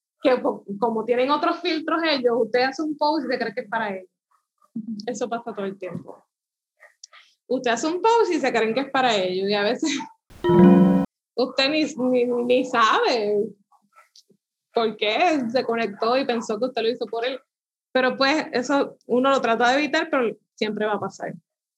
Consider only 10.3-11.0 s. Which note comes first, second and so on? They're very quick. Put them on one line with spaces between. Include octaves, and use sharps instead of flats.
F4 E3 G#3 F#3 C#4